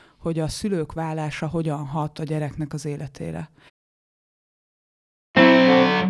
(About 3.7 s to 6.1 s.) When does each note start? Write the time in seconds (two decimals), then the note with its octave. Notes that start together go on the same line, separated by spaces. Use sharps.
5.37 F#3 B3 C4 D4 E4
5.67 D3